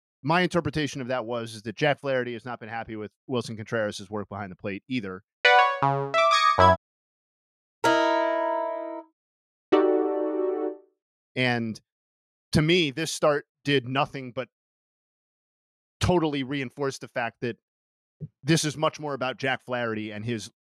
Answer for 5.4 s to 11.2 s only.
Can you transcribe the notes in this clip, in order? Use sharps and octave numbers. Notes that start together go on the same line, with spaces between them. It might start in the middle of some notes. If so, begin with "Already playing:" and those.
B4 D5 F#5
C#5
C#3
E5 D6
D6 D#6 G#6 A#6 C#7
F#2 E4 G#6
D#4 E4 A#4
D#4 F#4 G4 A4 D5